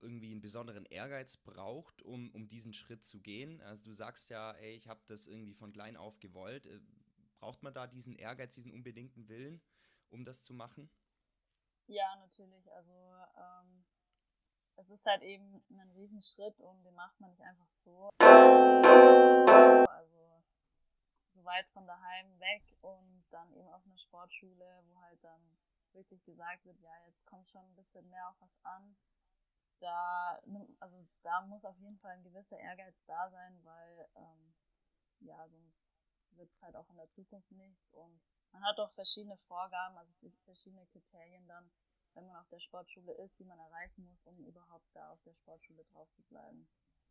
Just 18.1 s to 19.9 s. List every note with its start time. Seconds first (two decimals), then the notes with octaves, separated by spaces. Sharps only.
18.20 B2 A3 C4
18.83 B2 A3 C4
19.47 B2 A3 C4